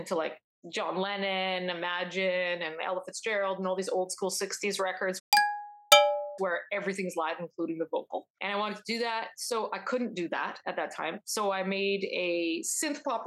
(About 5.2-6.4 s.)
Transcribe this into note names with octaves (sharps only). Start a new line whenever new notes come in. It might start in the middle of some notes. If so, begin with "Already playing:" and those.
G#5 G#6
D5 G#5 E6 D7 F#7 G7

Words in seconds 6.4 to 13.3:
where everything's live, including the vocal. And I wanted to do that. So I couldn't do that at that time. So I made a synth pop